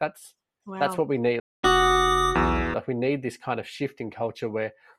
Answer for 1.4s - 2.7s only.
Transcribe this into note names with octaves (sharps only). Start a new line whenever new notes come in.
F1 F#4 D6 D#6
B1 E2 E6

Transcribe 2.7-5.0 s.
Like we need this kind of shift in culture where